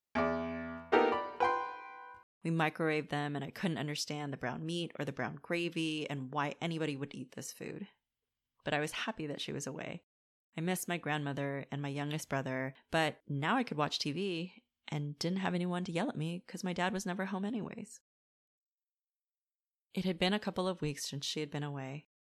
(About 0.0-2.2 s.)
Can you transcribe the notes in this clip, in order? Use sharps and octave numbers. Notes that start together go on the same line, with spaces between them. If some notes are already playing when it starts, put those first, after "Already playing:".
E2 D5
A#3 B3 D#4 G4 A4 A#4
D5 B5
B4 G5 C6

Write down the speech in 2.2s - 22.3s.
We microwaved them, and I couldn't understand the brown meat or the brown gravy and why anybody would eat this food. But I was happy that she was away. I missed my grandmother and my youngest brother, but now I could watch TV and didn't have anyone to yell at me because my dad was never home, anyways. It had been a couple of weeks since she had been away.